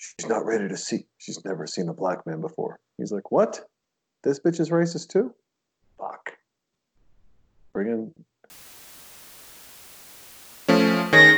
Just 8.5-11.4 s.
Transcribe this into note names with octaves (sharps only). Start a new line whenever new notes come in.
F3 A3 C#4
D#3 G#4 C#5 A#6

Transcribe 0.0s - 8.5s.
She's not ready to see. She's never seen a black man before. He's like, what? This bitch is racist too? Bring in.